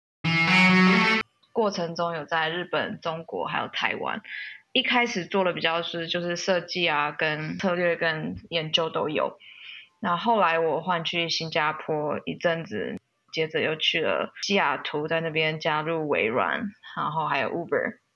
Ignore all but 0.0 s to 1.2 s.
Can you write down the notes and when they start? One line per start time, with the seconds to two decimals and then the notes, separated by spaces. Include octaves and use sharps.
0.25 E3
0.47 F#3
0.69 F#3
0.87 G3
0.92 A3